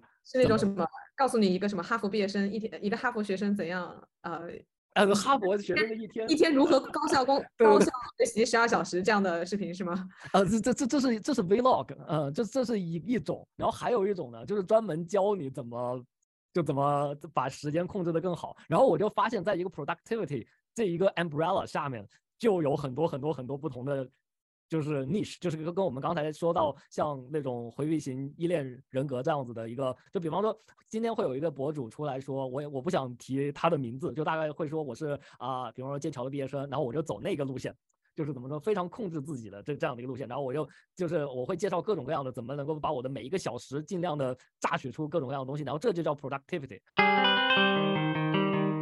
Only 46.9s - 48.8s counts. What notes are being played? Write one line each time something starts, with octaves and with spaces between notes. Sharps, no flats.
G3 G#4
C4
B4
C4
C5
G3
D#3
D#3
D#3
G3
D#3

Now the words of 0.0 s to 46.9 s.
是那种什么告诉你一个什么哈佛毕业生一天一个哈佛学生怎样呃。呃，哈佛学生的一天一天如何高效工 高效学习十二小时这样的视频是吗？呃，这这这这是这是 vlog，呃，这这是一一种，然后还有一种呢，就是专门教你怎么 就怎么把时间控制的更好。然后我就发现，在一个 productivity 这一个 umbrella 下面，就有很多很多很多不同的。就是 niche，就是跟跟我们刚才说到像那种回避型依恋人格这样子的一个，就比方说今天会有一个博主出来说，我也我不想提他的名字，就大概会说我是啊，比方说剑桥的毕业生，然后我就走那个路线。就是怎么说，非常控制自己的这这样的一个路线，然后我又就是我会介绍各种各样的怎么能够把我的每一个小时尽量的榨取出各种各样的东西，然后这就叫 productivity。